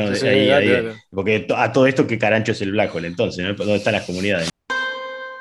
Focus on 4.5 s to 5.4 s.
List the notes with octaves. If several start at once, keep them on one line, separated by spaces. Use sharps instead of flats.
C5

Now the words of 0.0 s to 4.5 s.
ahí, Porque a todo esto, ¿qué carancho es el black hole entonces? ¿no? ¿Dónde están las comunidades?